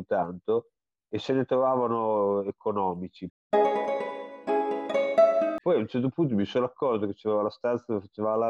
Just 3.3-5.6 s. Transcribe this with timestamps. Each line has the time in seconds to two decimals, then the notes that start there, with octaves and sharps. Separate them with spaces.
3.53 C#4 E4 G#4 B4 D#5
3.65 C#5
3.76 B4
3.88 C#5
4.00 B4
4.47 C#4 E4 G#4 B4
4.71 B4
4.89 D#5
4.94 C#5
5.18 E5
5.41 D#4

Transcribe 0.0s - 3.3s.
tanto e se ne trovavano economici.